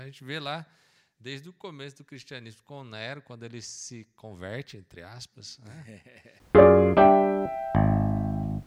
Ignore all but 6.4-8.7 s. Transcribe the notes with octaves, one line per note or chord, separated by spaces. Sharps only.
F#2 F4 G#4 D5
G3 D4 G4 E5 G5
G#1